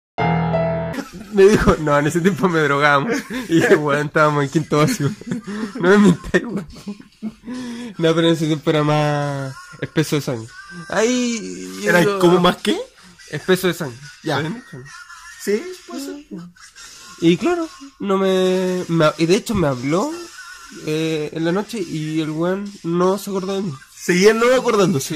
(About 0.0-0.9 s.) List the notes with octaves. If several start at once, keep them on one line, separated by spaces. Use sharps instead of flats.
E1 E2 E3 F5
E5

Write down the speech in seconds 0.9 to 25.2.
Me dijo, no, en ese tiempo me drogábamos. Y yo, weón, estábamos en quinto básico. No me mintáis, weón. No, pero en ese tiempo era más espeso de sangre. Ahí. ¿Era como más qué? Espeso de sangre. Ya. Sí, pues. Y claro, no me, me- Y de hecho me habló eh, en la noche y el weón no se acordó de mí. Seguían no acordándose.